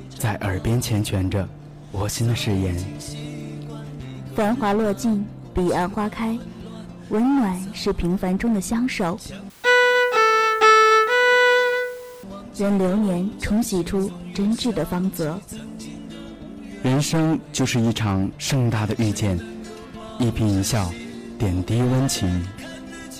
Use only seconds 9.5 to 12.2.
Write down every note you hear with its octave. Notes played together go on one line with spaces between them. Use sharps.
B4
A4
A4
B4